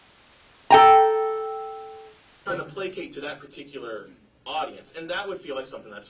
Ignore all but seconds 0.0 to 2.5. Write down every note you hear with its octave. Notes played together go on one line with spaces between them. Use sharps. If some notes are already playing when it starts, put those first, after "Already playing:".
A4 G5 A#5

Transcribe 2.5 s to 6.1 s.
trying to placate to that particular audience. And that would feel like something that's